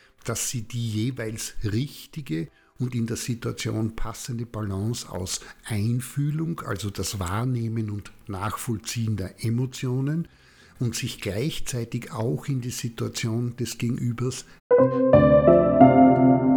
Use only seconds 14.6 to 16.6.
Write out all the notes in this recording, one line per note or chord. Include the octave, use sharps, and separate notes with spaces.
B4
C3 C5
D2 D5
F3 E5
C3 F5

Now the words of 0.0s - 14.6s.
dass sie die jeweils richtige und in der Situation passende Balance aus Einfühlung, also das Wahrnehmen und Nachvollziehen der Emotionen und sich gleichzeitig auch in die Situation des Gegenübers